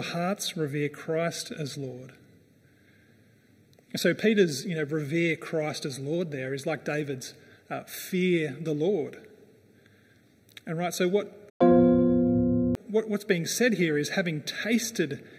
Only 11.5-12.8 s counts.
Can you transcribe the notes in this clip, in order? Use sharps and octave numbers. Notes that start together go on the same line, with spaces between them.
F3 B3 F4 C5 F5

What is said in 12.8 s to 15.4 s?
what, what's being said here is having tasted